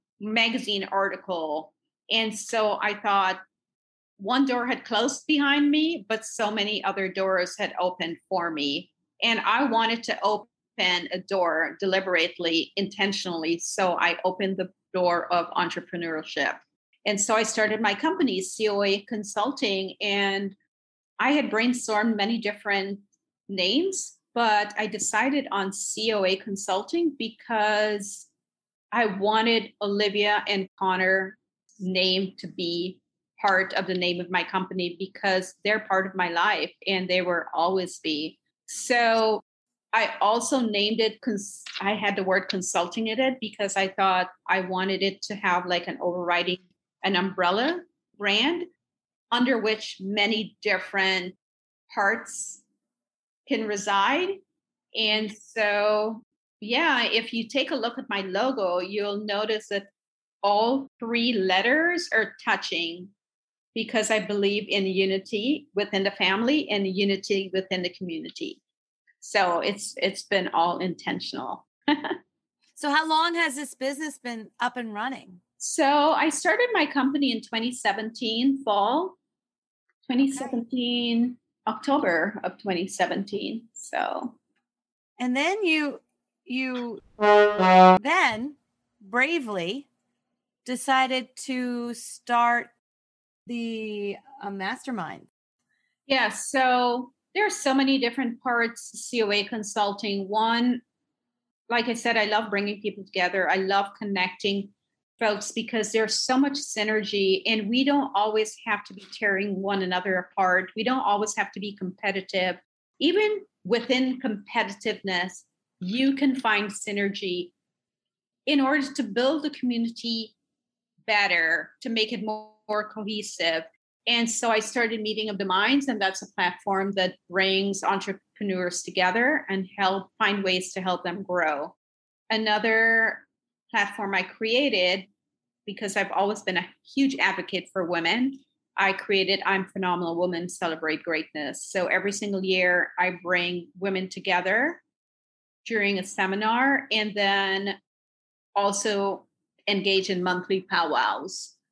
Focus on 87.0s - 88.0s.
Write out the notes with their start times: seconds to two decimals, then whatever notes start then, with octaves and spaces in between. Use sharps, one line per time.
87.21 G#3
87.59 F#3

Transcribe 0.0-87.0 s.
magazine article. And so I thought one door had closed behind me, but so many other doors had opened for me. And I wanted to open a door deliberately, intentionally. So I opened the door of entrepreneurship. And so I started my company, COA Consulting, and I had brainstormed many different names, but I decided on COA Consulting because I wanted Olivia and Connor name to be part of the name of my company because they're part of my life and they will always be. So I also named it, cons- I had the word consulting in it because I thought I wanted it to have like an overriding, an umbrella brand under which many different parts can reside. And so, yeah, if you take a look at my logo, you'll notice that all three letters are touching because I believe in unity within the family and unity within the community. So it's it's been all intentional. so how long has this business been up and running? So I started my company in 2017 fall 2017 okay. October of 2017. So and then you you